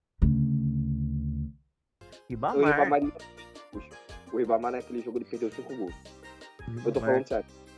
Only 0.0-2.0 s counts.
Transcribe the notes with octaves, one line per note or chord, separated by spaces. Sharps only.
D2 C#3